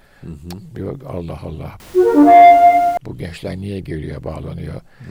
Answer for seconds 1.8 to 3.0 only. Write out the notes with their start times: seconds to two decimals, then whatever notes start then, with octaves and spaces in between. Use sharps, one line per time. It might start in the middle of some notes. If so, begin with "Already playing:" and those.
1.94 F#4
2.04 A#4
2.14 D4
2.25 F5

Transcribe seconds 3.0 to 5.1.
bu gençler niye geliyor bağlanıyor. Hı.